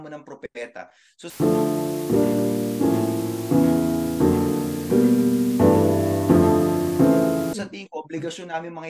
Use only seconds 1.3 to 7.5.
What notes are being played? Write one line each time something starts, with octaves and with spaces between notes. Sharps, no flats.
D3 F3 A3
A#2 G3 A#3 D4
A2 F3 A#3 C#4
E2 C#3 E3
F2 D3 F#3 A#3
B2 G3 A#3
G2 E3 A3 D4 F#4
F2 D3 F3 A3
C#3 E3 A3 C4